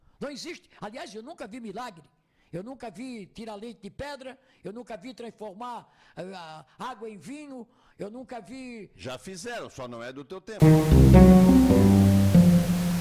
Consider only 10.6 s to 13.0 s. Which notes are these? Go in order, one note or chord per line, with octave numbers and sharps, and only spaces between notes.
D#3
C2
F#3
C4
G2
F3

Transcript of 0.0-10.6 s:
Não existe. Aliás, eu nunca vi milagre. Eu nunca vi tirar leite de pedra, eu nunca vi transformar uh, água em vinho, eu nunca vi. Já fizeram, só não é do teu tempo.